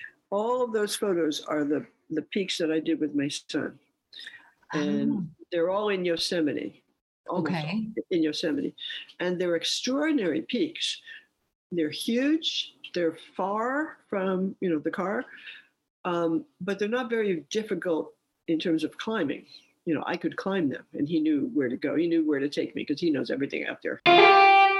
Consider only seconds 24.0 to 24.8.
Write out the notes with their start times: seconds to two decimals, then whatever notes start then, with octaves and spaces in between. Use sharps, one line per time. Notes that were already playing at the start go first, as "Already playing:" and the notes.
24.07 F4
24.18 G4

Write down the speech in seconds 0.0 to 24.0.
All of those photos are the the peaks that I did with my son. and they're all in Yosemite. Okay. In Yosemite. And they're extraordinary peaks. They're huge. They're far from, you know, the car. Um, but they're not very difficult in terms of climbing. You know, I could climb them and he knew where to go. He knew where to take me because he knows everything out there.